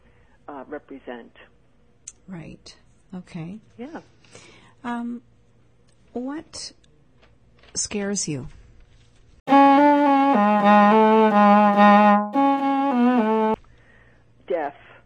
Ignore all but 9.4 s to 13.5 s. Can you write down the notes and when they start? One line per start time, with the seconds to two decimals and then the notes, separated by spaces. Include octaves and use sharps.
9.49 C#4
9.78 D4
10.06 C#4
10.35 G#3
10.63 G#3
10.91 A3
11.34 G#3
11.77 G#3
12.34 C#4
12.62 C#4
12.91 B3
13.19 A3